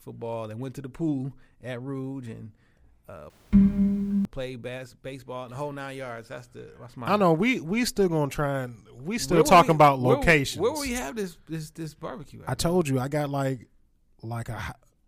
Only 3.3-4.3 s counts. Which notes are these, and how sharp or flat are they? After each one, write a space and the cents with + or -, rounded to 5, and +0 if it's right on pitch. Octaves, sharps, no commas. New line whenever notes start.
G3 +40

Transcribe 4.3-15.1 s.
played bas- baseball and the whole nine yards. That's the that's my. I know we we still gonna try and we still Where talking we- about where locations. Where, we have this this this barbecue? At? I told you I got like like a